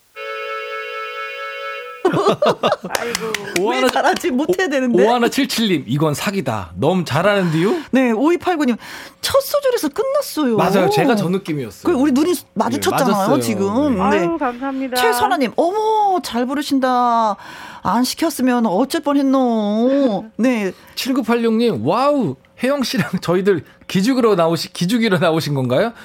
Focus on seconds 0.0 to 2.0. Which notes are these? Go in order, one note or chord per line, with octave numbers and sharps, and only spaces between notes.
A4 B4 C#5